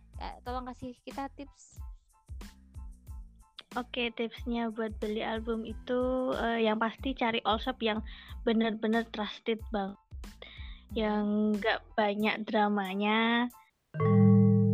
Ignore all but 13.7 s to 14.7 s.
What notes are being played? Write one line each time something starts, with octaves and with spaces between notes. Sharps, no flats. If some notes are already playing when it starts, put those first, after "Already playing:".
D#3
A2
G3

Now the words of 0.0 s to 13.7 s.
Eh, tolong kasih kita tips Oke, tipsnya buat beli album itu eh, yang pasti cari all shop yang bener-bener trusted banget, yang nggak banyak dramanya.